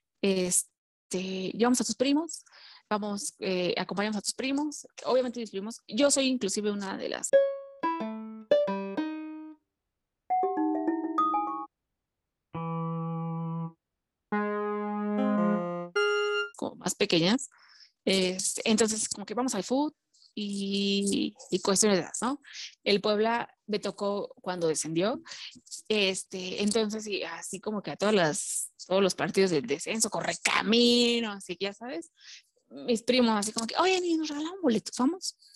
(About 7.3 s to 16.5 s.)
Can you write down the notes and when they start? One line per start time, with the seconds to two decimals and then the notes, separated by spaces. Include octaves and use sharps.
7.33 C#5
7.83 E4
8.00 A3
8.51 D5
8.67 G3
8.97 D#4
10.30 F#5
10.43 G4
10.57 D#4
10.75 E5
10.88 E4
11.04 E4
11.18 D#6
11.34 G#5
11.47 C#6
12.55 E3
14.32 G#3
15.18 C4
15.37 F3
15.96 G#4 F6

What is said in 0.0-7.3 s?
este, llevamos a tus primos, vamos, eh, acompañamos a tus primos, obviamente mis primos, yo soy inclusive una de las